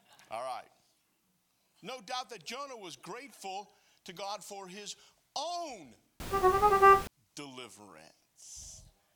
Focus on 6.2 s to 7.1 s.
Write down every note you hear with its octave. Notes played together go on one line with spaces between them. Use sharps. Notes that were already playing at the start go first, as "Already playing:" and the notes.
G4
F#4
G4
G#4
G4
G4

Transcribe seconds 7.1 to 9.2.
deliverance,